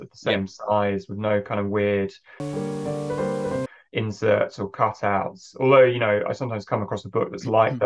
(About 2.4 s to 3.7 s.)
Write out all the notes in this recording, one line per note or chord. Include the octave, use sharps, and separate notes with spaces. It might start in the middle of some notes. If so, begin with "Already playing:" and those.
Already playing: D3 C#5
G3 A#3
D3 D5
B4
G3 A#3 C5
B4
C3 C5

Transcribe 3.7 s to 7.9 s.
inserts or cutouts although you know i sometimes come across a book that's like mm-hmm.